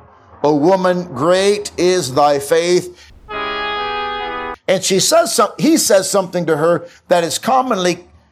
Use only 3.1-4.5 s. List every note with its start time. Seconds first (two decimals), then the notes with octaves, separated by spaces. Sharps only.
3.31 G#3 C#4 E4 G4 G#4
3.76 B3 G4
4.20 B3 E4 G4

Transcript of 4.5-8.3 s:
And she says some, he says something to her that is commonly